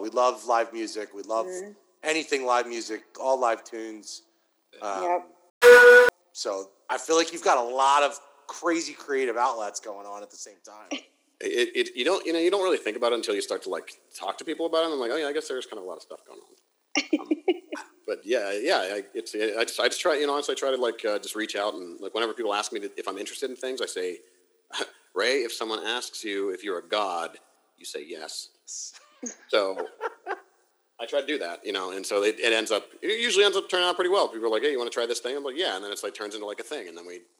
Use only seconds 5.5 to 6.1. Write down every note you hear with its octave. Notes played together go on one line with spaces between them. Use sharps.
B4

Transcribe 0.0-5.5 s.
We love live music. We love Mm-hmm. anything live music, all live tunes. Um, Yep.